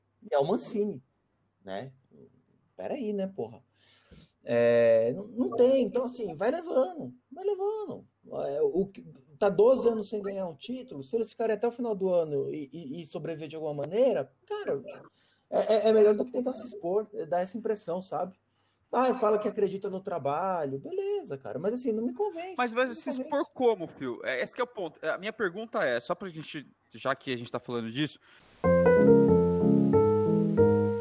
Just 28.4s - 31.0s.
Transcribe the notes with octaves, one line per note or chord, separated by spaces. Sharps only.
F2 C5
B4
C#3 F3 G#3
A#4
F2 A4
C#3 F3 G#3
G#2 A4
E3 G#3
G#2 A#4